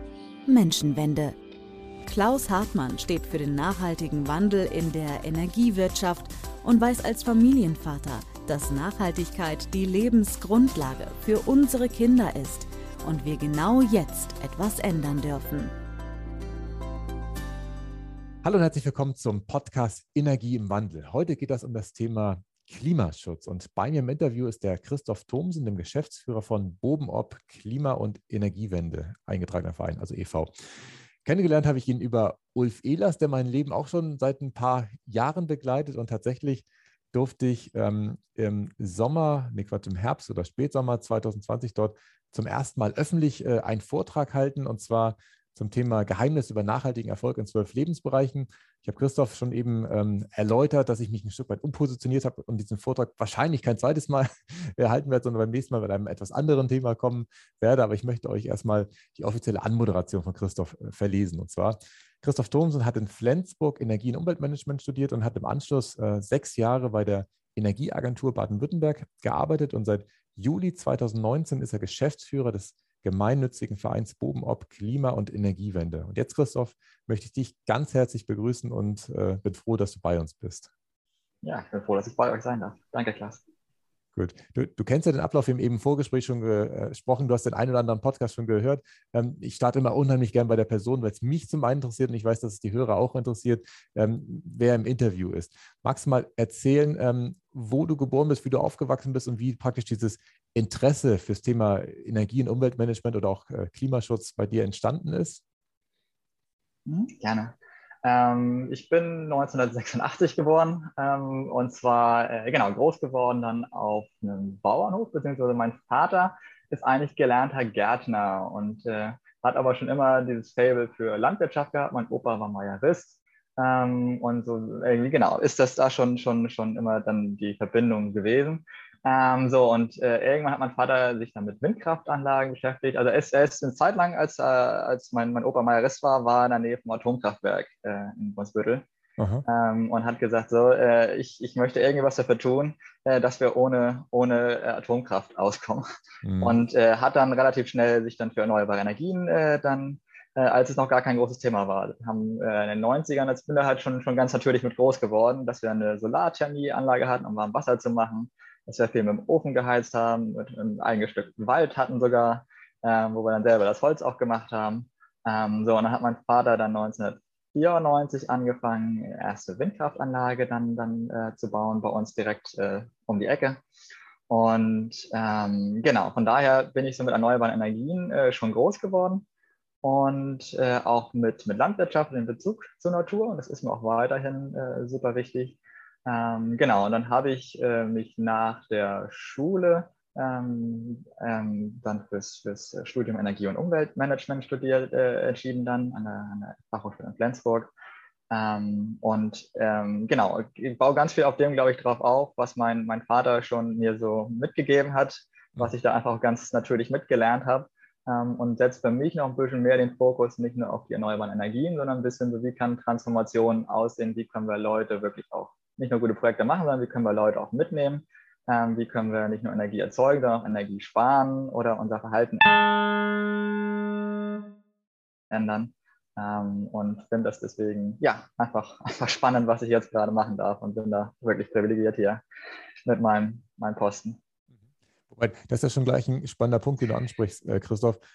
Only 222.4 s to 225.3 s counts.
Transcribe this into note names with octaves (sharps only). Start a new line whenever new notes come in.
G#3 A5